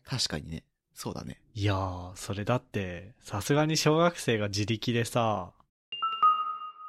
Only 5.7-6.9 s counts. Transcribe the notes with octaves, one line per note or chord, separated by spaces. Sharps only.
F7
E6
F7
D#6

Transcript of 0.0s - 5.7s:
確かにね。そうだね。いやー、それだって、さすがに小学生が自力でさ、